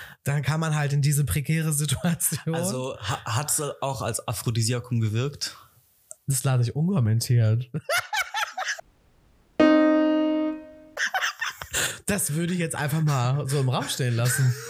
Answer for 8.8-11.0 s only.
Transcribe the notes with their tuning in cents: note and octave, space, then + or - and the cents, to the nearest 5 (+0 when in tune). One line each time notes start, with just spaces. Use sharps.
C4 +20 D#4 -10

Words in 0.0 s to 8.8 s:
dann kam man halt in diese prekäre Situation. Also hat es auch als Aphrodisiakum gewirkt? Das lade ich unkommentiert.